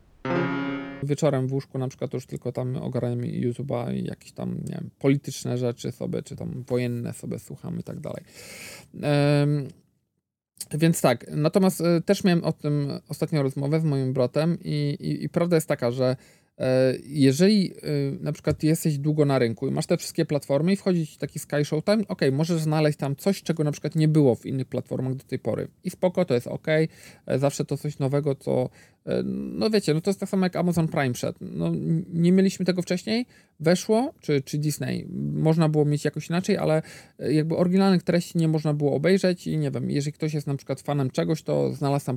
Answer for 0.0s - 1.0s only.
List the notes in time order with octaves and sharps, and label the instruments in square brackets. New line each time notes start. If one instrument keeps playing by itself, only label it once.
[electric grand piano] C3
F3
C#3